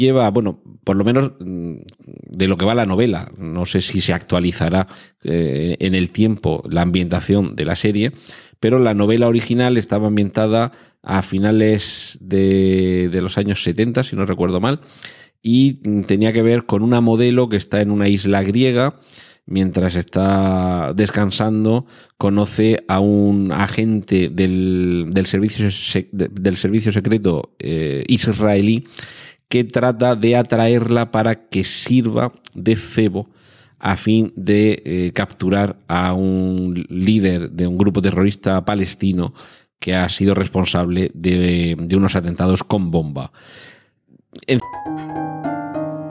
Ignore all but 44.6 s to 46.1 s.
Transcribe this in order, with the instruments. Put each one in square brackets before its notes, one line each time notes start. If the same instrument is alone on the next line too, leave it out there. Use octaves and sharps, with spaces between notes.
[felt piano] B5
G#5
D#3 G5
G#5
D#3 G5
D4 F5
D#3 D#5